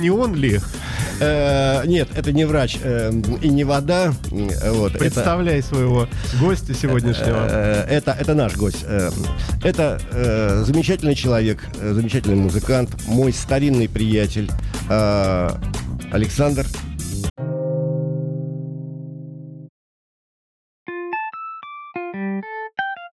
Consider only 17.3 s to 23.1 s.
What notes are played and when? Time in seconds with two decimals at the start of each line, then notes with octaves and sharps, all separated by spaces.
17.37 C3 D#3
20.88 F4
21.13 A5
21.33 E6
21.63 D6
21.96 F4
22.14 G3
22.43 A4
22.79 G5
22.97 F5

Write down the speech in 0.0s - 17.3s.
не он ли? Э, Нет, это не врач э, и не вода. э, Вот, это, Представляй своего гостя сегодняшнего. э, это, это наш гость. Э, Это э, замечательный человек, э, замечательный музыкант, мой старинный приятель э, Александр